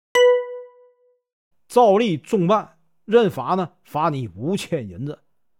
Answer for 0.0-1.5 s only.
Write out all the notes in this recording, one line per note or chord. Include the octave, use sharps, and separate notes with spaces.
B4